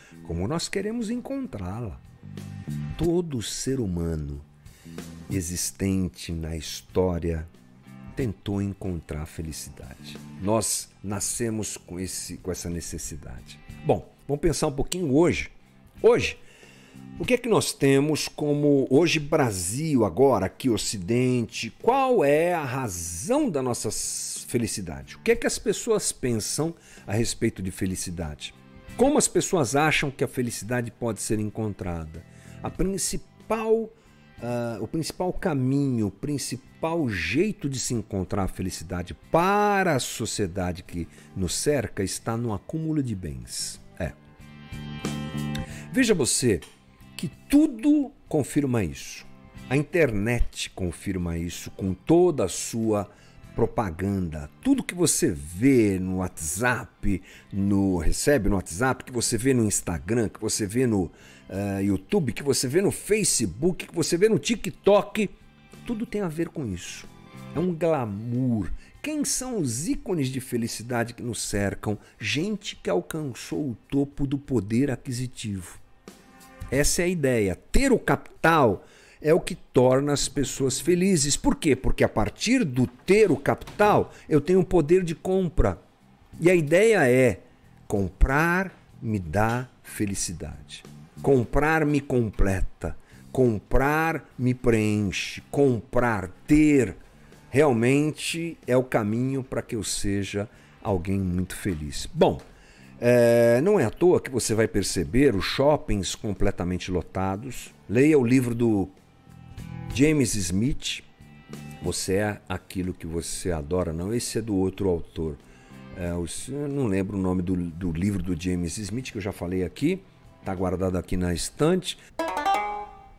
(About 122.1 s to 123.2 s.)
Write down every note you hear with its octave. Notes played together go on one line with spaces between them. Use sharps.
E4
F#3
D4
G4
G#3